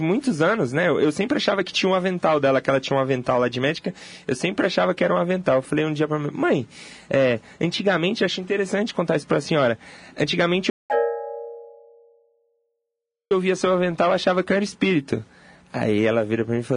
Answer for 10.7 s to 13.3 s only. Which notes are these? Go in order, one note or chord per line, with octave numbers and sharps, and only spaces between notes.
A#4 C#5 D5 E5 G#5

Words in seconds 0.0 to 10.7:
muitos anos, né? Eu, sempre achava que tinha um avental dela, que ela tinha um avental lá de médica. Eu sempre achava que era um avental. Eu falei um dia pra mim, mãe, é, antigamente, achei interessante contar isso pra senhora. Antigamente